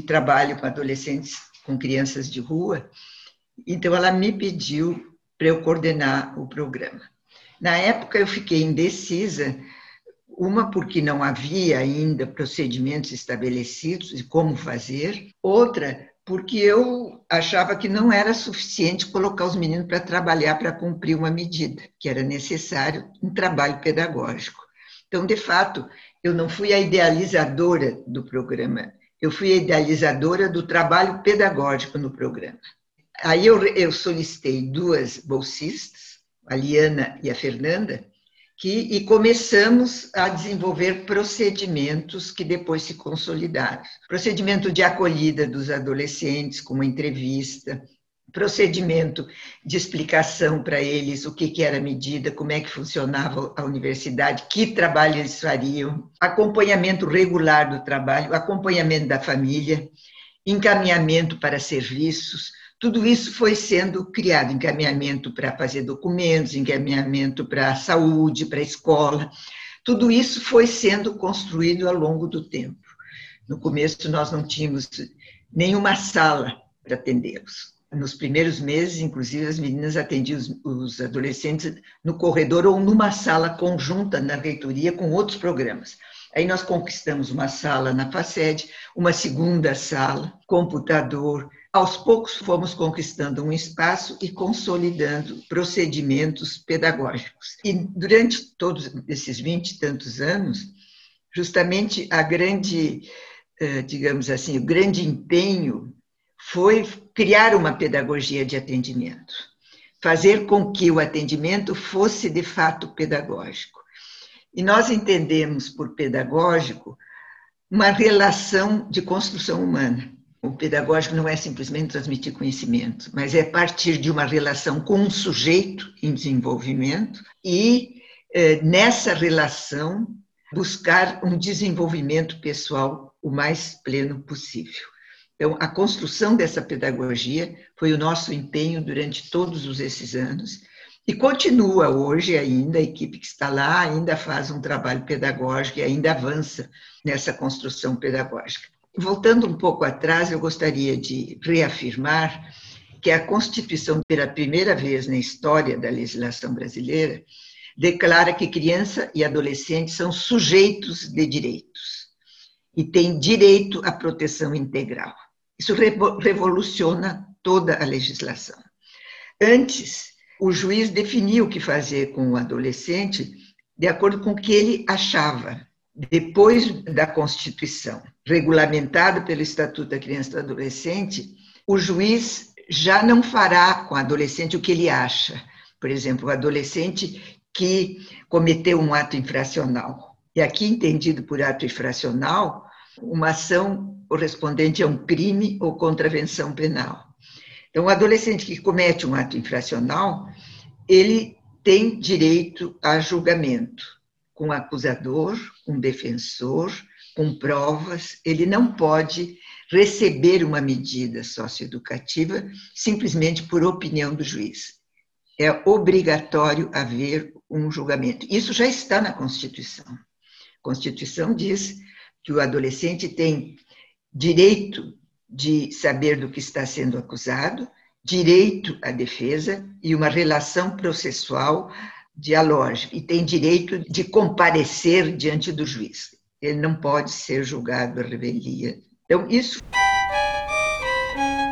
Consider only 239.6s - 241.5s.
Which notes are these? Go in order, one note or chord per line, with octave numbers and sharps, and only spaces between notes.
G5 B5
D5 G#5
D#5 D6
C5 B5
C#4 G#5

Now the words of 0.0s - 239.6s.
trabalho com adolescentes, com crianças de rua. Então, ela me pediu para eu coordenar o programa. Na época, eu fiquei indecisa, uma porque não havia ainda procedimentos estabelecidos de como fazer, outra porque eu achava que não era suficiente colocar os meninos para trabalhar para cumprir uma medida, que era necessário um trabalho pedagógico. Então, de fato, eu não fui a idealizadora do programa, eu fui a idealizadora do trabalho pedagógico no programa. Aí eu, eu solicitei duas bolsistas, a Liana e a Fernanda, que, e começamos a desenvolver procedimentos que depois se consolidaram. Procedimento de acolhida dos adolescentes, como entrevista, procedimento de explicação para eles o que, que era a medida, como é que funcionava a universidade, que trabalho eles fariam, acompanhamento regular do trabalho, acompanhamento da família, encaminhamento para serviços, tudo isso foi sendo criado, encaminhamento para fazer documentos, encaminhamento para a saúde, para a escola. Tudo isso foi sendo construído ao longo do tempo. No começo, nós não tínhamos nenhuma sala para atendê-los. Nos primeiros meses, inclusive, as meninas atendiam os, os adolescentes no corredor ou numa sala conjunta na reitoria com outros programas. Aí nós conquistamos uma sala na FACED, uma segunda sala, computador, aos poucos fomos conquistando um espaço e consolidando procedimentos pedagógicos. E durante todos esses vinte e tantos anos, justamente a grande, eh, digamos assim, o grande empenho foi criar uma pedagogia de atendimento, fazer com que o atendimento fosse de fato pedagógico. E nós entendemos por pedagógico uma relação de construção humana o pedagógico não é simplesmente transmitir conhecimento, mas é partir de uma relação com um sujeito em desenvolvimento e, eh, nessa relação, buscar um desenvolvimento pessoal o mais pleno possível. Então, a construção dessa pedagogia foi o nosso empenho durante todos esses anos e continua hoje ainda, a equipe que está lá ainda faz um trabalho pedagógico e ainda avança nessa construção pedagógica. Voltando um pouco atrás, eu gostaria de reafirmar que a Constituição, pela primeira vez na história da legislação brasileira, declara que criança e adolescente são sujeitos de direitos e têm direito à proteção integral. Isso revoluciona toda a legislação. Antes, o juiz definia o que fazer com o adolescente de acordo com o que ele achava depois da Constituição, regulamentado pelo Estatuto da Criança e do Adolescente, o juiz já não fará com o adolescente o que ele acha. Por exemplo, o adolescente que cometeu um ato infracional. E aqui, entendido por ato infracional, uma ação correspondente a um crime ou contravenção penal. Então, o adolescente que comete um ato infracional, ele tem direito a julgamento com acusador, com defensor, com provas. Ele não pode receber uma medida socioeducativa simplesmente por opinião do juiz. É obrigatório haver um julgamento. Isso já está na Constituição. A Constituição diz que o adolescente tem direito de saber do que está sendo acusado, direito à defesa e uma relação processual dialógica, e tem direito de comparecer diante do juiz. Ele não pode ser julgado a revelia então, isso